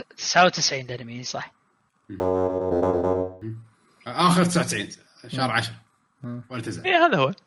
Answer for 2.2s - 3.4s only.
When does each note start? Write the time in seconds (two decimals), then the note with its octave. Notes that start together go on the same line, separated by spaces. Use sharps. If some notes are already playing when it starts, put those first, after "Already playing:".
Already playing: F#2
2.49 F#2
2.60 F#2
2.71 F2
2.82 F#2
2.92 F2
3.03 F#2
3.15 F#2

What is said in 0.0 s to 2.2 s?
99 الانمي صح.